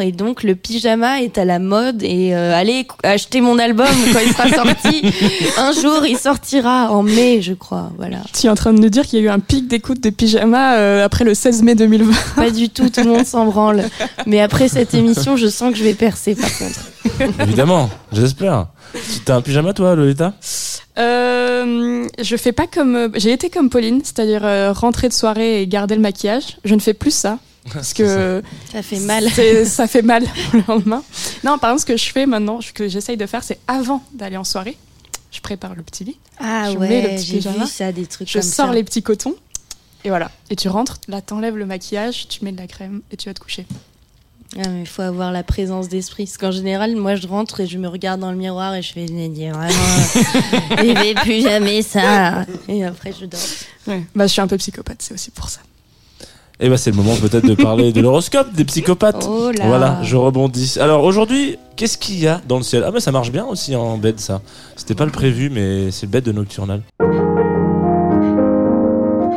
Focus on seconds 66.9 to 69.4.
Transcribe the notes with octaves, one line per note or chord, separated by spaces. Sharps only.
F2 D#3 G#3 A#4
G#4
A#4
F2 D#3 G#3 G#4
F4
G#2 G#3 D#4
C4
G#2 G#3 A#3
C4
D#4
F4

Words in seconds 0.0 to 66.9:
Et donc, le pyjama est à la mode. Et euh, allez acheter mon album quand il sera sorti. Un jour, il sortira en mai, je crois. Voilà. Tu es en train de nous dire qu'il y a eu un pic d'écoute de pyjama euh, après le 16 mai 2020. Pas du tout, tout le monde s'en branle. Mais après cette émission, je sens que je vais percer par contre. Évidemment, j'espère. Tu- T'as un pyjama toi, Lolita? Euh, je fais pas comme. J'ai été comme Pauline, c'est-à-dire euh, rentrer de soirée et garder le maquillage. Je ne fais plus ça. Parce que Ça fait mal. ça fait mal le lendemain. Non, par exemple, ce que je fais maintenant, ce que j'essaye de faire, c'est avant d'aller en soirée, je prépare le petit lit, Ah Je mets le ouais, petit pyjama, vu ça, des trucs je comme sors ça. les petits cotons, et voilà. Et tu rentres, là, t'enlèves le maquillage, tu mets de la crème et tu vas te coucher. Ah, mais il faut avoir la présence d'esprit. Parce qu'en général, moi, je rentre et je me regarde dans le miroir et je fais, Nadine, vraiment, je vais plus jamais ça. Et après, je dors. Ouais. Bah, je suis un peu psychopathe, c'est aussi pour ça. Et bah c'est le moment peut-être de parler de l'horoscope des psychopathes. Oh là. Voilà, je rebondis. Alors aujourd'hui, qu'est-ce qu'il y a dans le ciel? Ah mais ça marche bien aussi en bed ça. C'était pas le prévu mais c'est le bed de Nocturnal.